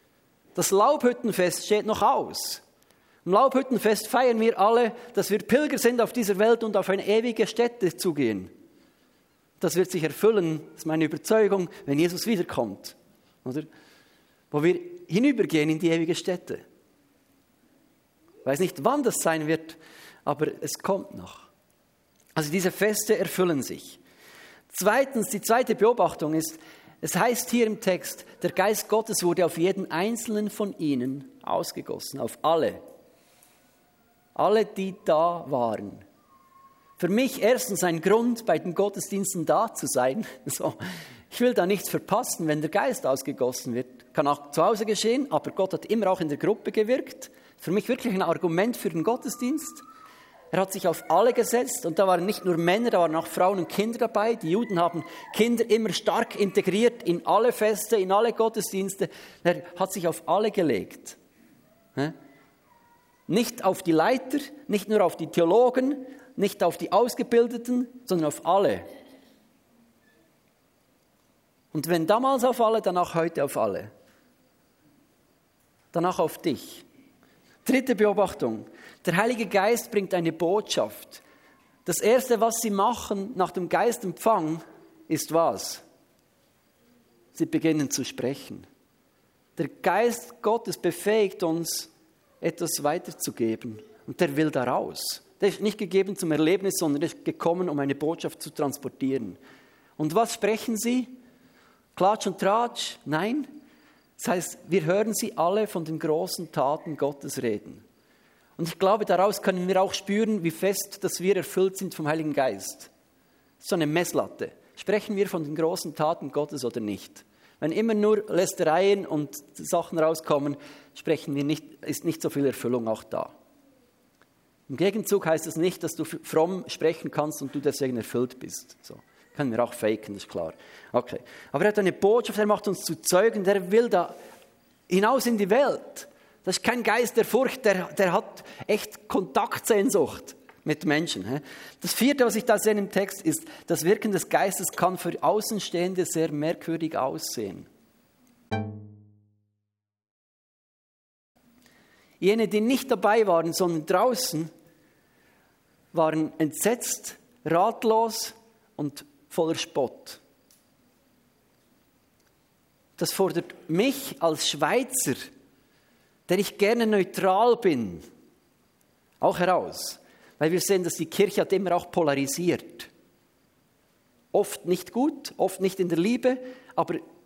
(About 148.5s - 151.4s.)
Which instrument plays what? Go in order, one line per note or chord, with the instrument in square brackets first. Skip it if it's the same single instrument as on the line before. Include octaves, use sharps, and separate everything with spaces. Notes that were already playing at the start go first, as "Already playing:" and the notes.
[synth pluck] G#2 A3 G5